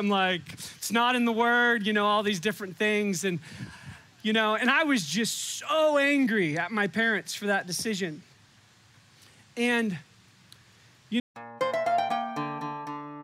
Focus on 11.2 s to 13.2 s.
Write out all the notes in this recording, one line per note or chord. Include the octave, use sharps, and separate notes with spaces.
A#2
A#2 C5
E5
A#2 F5
G5
A#3 G5
D3
D3
D3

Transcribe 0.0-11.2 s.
I'm like, it's not in the Word, you know, all these different things. And you know, and I was just so angry at my parents for that decision. And, you